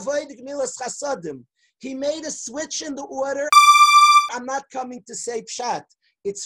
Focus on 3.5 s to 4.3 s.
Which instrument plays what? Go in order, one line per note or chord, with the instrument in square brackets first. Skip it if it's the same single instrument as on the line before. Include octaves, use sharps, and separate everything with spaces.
[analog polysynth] D6